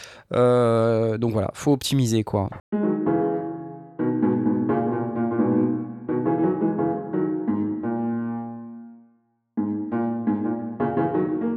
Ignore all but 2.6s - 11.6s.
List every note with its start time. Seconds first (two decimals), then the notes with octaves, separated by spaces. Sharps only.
2.72 G#3
2.83 D#3 F#3
3.06 C#3 E3
3.99 B2 D#3
4.22 G#2 B2
4.46 G#2 B2
4.69 A#2 C#3
4.86 B2
4.92 A#2
5.16 A#2
5.31 A#2
5.39 G#2 B2
6.08 B2 D#3
6.25 C#3 E3
6.38 E3
6.43 D#3 F#3
6.61 E3 G#3
6.78 C#3 E3
7.13 D#3 F#3
7.48 G#2
7.83 A#2
9.57 G#2
9.92 A#2
10.27 G#2
10.44 A#2
10.80 A#2 C#3
10.97 C#3 E3
11.14 D#3 F#3
11.41 A#3